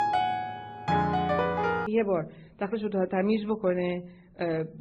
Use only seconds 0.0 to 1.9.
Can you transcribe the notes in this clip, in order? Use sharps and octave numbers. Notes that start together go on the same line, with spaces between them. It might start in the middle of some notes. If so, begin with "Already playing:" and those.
Already playing: G#5
F#5
F2 D3 G#3 G#5
F#5
D5
B4
G#4
A#4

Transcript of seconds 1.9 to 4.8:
یه بار دخلش رو تمیز بکنه به